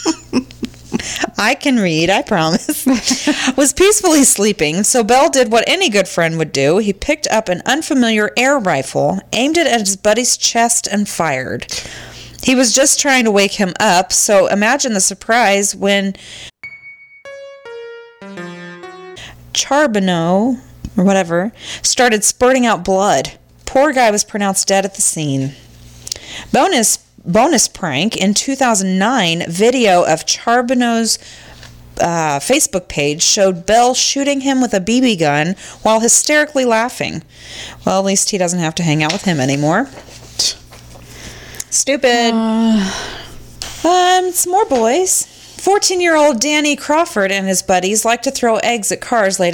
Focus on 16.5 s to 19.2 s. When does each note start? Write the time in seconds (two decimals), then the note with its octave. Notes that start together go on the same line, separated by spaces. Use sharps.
16.63 C#7
17.25 C#5
17.65 A#4
18.22 G3
18.37 F3
18.83 F#4